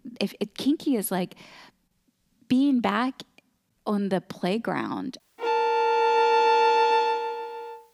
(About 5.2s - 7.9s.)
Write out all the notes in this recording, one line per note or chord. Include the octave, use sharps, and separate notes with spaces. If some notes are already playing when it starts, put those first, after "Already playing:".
A#4 A5